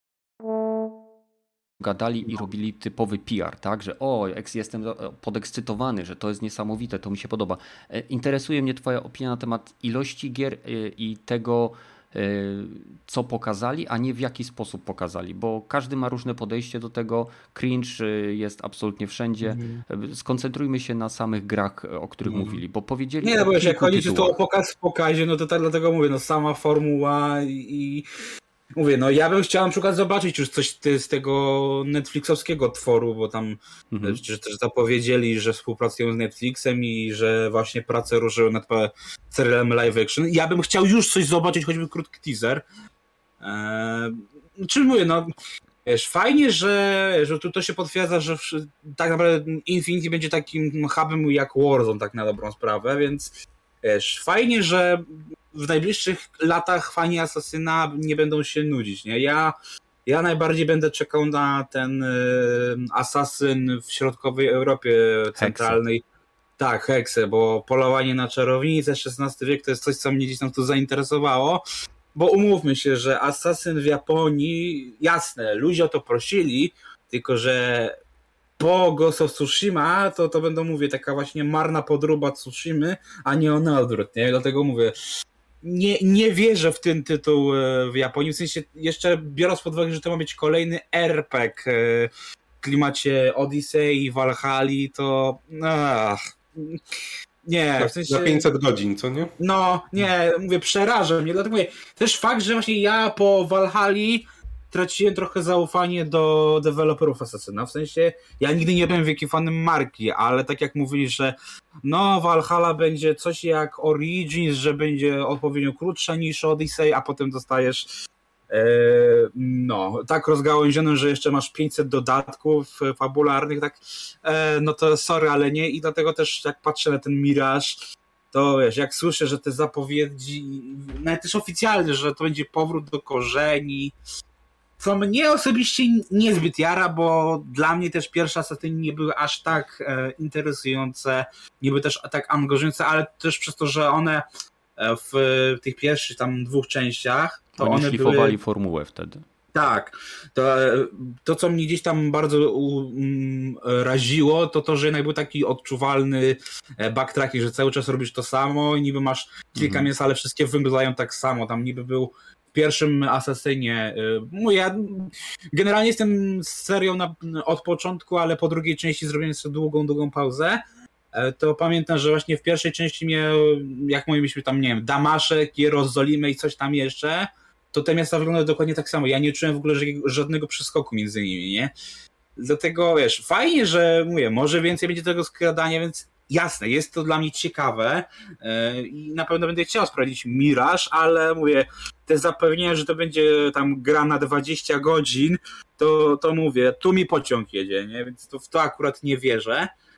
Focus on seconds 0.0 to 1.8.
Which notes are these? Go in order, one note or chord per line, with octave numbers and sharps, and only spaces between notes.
A3